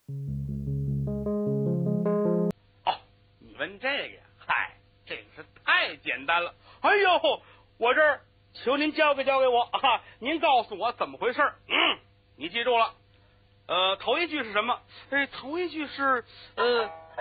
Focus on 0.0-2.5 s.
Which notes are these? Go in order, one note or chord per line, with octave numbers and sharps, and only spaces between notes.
C#3
C#2
C#2
C#3
C#2
G#3
G#3
C#3
F3
G#3
G#3
F3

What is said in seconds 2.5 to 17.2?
哦，你问这个呀？嗨，这个是太简单了。哎呦，我这儿求您教给教给我啊！您告诉我怎么回事？嗯，你记住了。呃，头一句是什么？哎，头一句是呃。